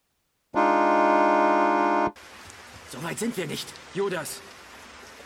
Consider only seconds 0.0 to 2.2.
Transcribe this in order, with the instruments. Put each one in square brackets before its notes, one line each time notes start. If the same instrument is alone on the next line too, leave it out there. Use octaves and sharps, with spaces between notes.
[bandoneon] G#3 D4 D#4 F4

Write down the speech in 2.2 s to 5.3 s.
So weit sind wir nicht. Judas.